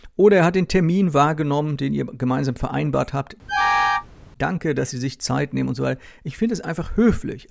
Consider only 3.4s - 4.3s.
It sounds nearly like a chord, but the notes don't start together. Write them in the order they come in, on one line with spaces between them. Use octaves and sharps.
G6 G#5 G5 D6 A#5